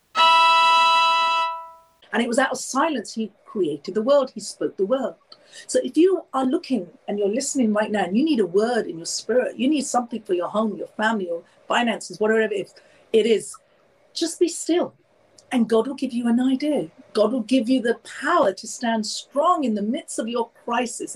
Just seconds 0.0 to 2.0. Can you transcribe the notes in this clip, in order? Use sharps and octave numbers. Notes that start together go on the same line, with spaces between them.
E5 B5